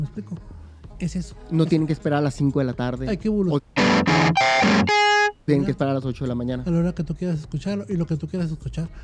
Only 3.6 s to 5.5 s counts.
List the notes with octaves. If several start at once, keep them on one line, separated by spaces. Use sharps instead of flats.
F2 G3 A3 B3 D4
E2 D3 E3 D#4 G#4
E5 G5
F#2 G3 G#3 A#3 C#4
G#4